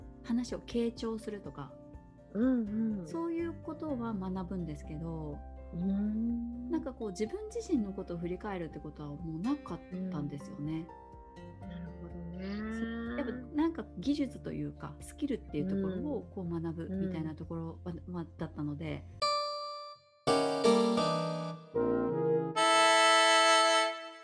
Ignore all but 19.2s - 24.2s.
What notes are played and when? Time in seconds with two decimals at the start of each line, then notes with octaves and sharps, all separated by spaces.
19.22 D5
20.27 D#3 C#4 E4 G4 F#5
20.64 G3 A#3 E4 A4 A#4
20.97 E3 D4 D#4
21.75 A#1 C4 A#4
22.09 C#3 E3 G#4
22.56 E4 A4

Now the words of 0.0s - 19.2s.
話を傾聴するとか、うんうん、そういうことは学ぶんですけどうん。なんかこう自分自身のことを振り返るってことはもうなかったんですよね。なるほどそうやっぱね。なんか技術というかスキルっていうところをこう学ぶみたいなところは、まあだったので